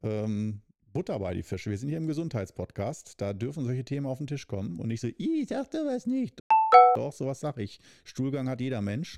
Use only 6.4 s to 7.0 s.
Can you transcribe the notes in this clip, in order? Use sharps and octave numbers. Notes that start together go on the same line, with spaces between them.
A5
B4 F#5 E6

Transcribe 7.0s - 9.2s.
Doch, sowas sag ich. Stuhlgang hat jeder Mensch.